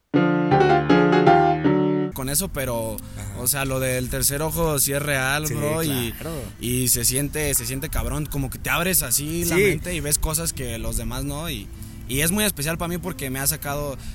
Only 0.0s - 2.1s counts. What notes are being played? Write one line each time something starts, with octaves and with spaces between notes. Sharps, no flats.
D3 F3
D2 G4
F#4
F4 G4
D3 F3 G#4
F#4 G#4
D#2 F4 G4
D3 F#3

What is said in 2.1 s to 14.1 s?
con eso, pero, o sea, lo del tercer ojo sí es real, Sí, bro, y, claro. y se siente, se siente cabrón, como que te abres así la mente y ves cosas que los demás no, y, y es muy especial para mí porque me ha sacado